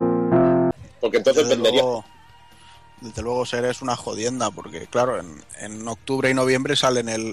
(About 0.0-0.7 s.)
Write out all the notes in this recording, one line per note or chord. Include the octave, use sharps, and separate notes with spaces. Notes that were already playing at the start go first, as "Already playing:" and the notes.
Already playing: A#2 F3 C4 F4 A#4
C3 F3 C4 F4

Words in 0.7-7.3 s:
Porque entonces desde vendería. luego, desde luego ser es una jodienda, porque claro, en, en octubre y noviembre salen el,